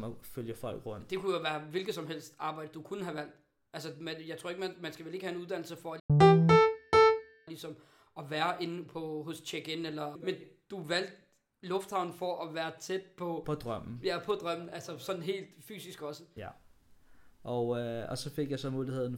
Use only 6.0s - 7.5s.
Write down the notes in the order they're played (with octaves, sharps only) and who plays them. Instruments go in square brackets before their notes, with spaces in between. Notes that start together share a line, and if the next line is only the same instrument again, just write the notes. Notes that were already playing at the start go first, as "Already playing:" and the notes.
[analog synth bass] D3
[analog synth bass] E3 [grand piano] G4
[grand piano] A4
A4